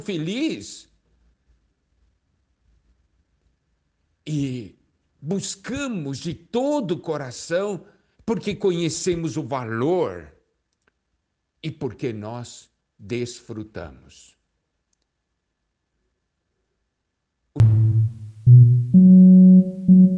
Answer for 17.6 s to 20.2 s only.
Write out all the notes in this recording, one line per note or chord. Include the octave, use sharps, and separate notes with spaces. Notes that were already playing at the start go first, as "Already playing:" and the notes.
Already playing: A2
B2
F#3
F#3